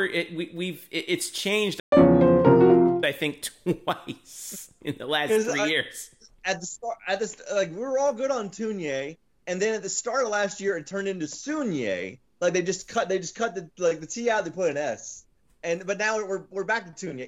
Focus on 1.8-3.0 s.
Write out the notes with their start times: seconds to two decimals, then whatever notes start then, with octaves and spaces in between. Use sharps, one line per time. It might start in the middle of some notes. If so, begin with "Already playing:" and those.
1.92 D5
1.97 E2 C#3 F3 C#5
2.21 C5
2.45 C2 C3 F3 A#4
2.60 F#4
2.70 F4